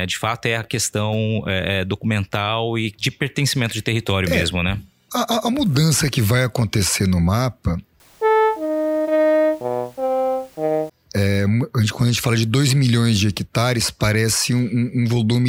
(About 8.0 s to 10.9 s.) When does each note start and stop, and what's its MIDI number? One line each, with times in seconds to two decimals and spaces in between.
8.22 8.50 69
8.58 9.06 63
9.07 9.51 63
9.61 9.84 47
9.98 10.40 60
10.58 10.81 51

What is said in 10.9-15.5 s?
é, a gente, quando a gente fala de 2 milhões de hectares, parece um, um, volume